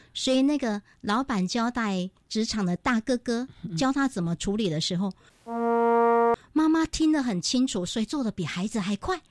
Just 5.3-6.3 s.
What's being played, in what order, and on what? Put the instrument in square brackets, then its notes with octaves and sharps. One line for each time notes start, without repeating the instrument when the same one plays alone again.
[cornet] A#3